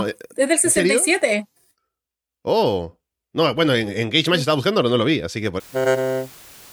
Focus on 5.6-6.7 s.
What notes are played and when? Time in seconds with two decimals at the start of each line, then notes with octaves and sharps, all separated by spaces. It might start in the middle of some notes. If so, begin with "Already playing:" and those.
5.75 C3
5.85 C3
5.96 C3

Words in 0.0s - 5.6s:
no Desde el 67. Oh, no, bueno, en, en Cage Match estaba buscando, pero no lo vi, así que por